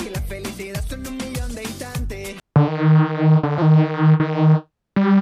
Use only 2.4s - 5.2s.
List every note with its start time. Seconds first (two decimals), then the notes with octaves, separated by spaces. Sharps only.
2.56 D3
2.68 D#3
3.43 D3
3.58 F3
3.62 D#3
4.20 D#3
4.96 G3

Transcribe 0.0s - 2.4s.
Y la felicidad son un millón de instantes.